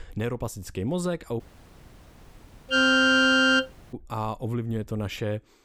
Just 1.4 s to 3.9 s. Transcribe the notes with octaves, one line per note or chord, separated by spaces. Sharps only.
C4 F6 G6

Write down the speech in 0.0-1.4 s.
neuroplastický mozek